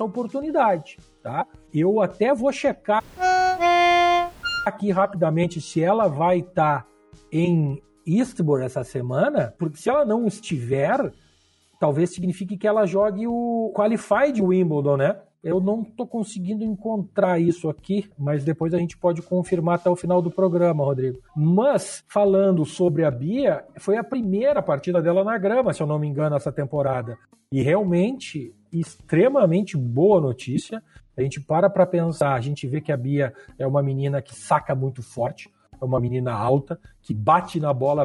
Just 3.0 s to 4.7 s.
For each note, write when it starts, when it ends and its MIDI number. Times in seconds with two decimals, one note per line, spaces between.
3.20 3.51 66
3.58 4.23 65
4.45 4.58 89